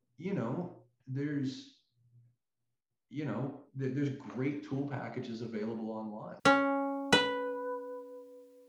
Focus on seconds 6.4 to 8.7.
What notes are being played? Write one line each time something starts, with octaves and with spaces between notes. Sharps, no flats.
C#4
B4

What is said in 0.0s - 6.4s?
you know, there's, you know, there's great tool packages available online.